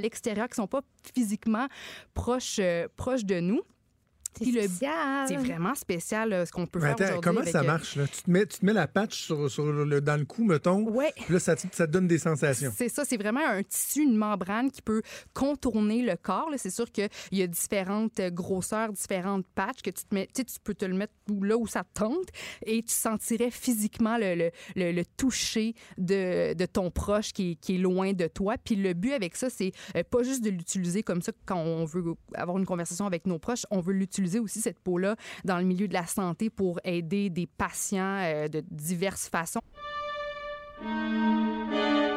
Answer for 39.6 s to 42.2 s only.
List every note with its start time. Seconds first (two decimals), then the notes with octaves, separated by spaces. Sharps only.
39.76 D5
40.79 A3 D#4
41.69 D4 G#4 D5 D#5 F#5